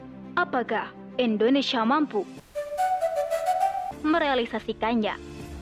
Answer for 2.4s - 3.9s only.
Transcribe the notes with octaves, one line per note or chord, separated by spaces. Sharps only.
D5
F#5
E5
D5
E5
F#5
G5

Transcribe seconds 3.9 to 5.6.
merealisasikannya?